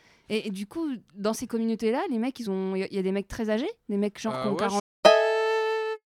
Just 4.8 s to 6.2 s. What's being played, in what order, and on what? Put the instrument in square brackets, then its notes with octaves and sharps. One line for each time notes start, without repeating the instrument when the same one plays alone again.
[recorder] A4 [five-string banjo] D#5 E5 G#5